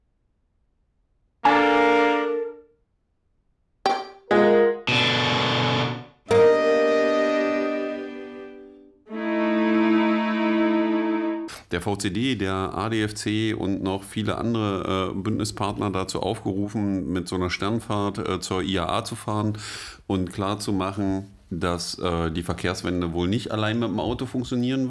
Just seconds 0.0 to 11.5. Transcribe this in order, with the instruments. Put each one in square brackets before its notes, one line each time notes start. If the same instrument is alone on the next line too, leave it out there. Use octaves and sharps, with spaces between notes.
[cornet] A#3 [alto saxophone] D4 [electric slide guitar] A4 A#4 [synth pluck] G#5
[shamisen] G4
[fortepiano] G#3 [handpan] F4 F#5 [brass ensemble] A#4
[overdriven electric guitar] B2 D3
[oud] A#3 [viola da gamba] B3 D4 G4 [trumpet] D#5
[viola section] A3 D#4 E4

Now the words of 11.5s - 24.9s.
der VCD, der ADFC und noch viele andere äh, Bündnispartner dazu aufgerufen, mit so einer Sternfahrt äh, zur IAA zu fahren und klar zu machen, dass äh, die Verkehrswende wohl nicht allein mit dem Auto funktionieren